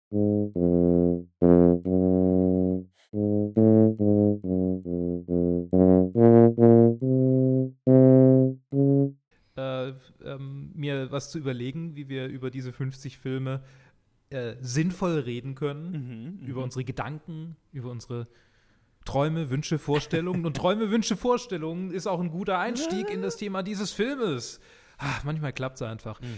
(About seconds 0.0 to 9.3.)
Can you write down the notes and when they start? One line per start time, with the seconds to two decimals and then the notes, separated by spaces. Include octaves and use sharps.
0.13 G#2
0.55 F2
1.42 F2
1.86 F#2
3.14 G#2
3.57 A2
4.00 G#2
4.43 F#2
4.86 F2
5.29 F2
5.73 F#2
6.16 A#2
6.58 A#2
7.02 C3
7.87 C3
8.73 C#3